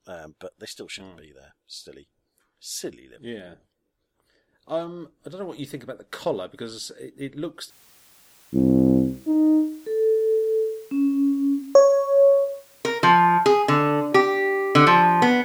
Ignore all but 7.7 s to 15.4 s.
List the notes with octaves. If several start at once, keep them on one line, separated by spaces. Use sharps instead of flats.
C2
D#4
A4
C#4
C#5
A#4
F3
G#4
D3
G4
D3
F3
B3